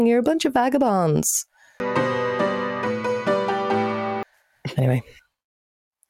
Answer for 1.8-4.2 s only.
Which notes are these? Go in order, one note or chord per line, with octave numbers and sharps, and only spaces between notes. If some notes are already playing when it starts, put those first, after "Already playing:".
Already playing: B2 G3 B4
B2 C5
G3 D5
A2 B4
B4
G3 D5
G4
A2 G4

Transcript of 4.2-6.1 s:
Anyway.